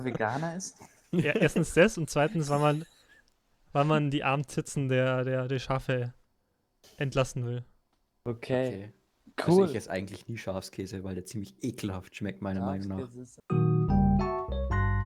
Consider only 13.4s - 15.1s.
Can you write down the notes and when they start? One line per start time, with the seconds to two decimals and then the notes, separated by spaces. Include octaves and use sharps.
13.50 A#2 D#3 F#3 A#3 F#4 D#6
13.88 G1 F2 C#3 G3 A#3 G5
14.19 F#4 E5 F#5 A5 C#6
14.48 C2 C#5
14.70 G#1 G2 A5 C6 F#6 A#6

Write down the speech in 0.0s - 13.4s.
Veganer ist? Ja, erstens das und zweitens, weil man, weil man die armen Zitzen der, der, der Schafe entlassen will. Okay. Okay. Also Cool. ich esse eigentlich nie Schafskäse, weil der ziemlich ekelhaft schmeckt, meiner Meinung nach. Das ist